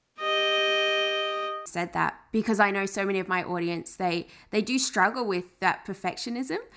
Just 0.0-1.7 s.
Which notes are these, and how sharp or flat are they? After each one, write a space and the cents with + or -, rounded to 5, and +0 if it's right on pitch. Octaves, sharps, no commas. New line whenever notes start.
G4 +10 D#5 +0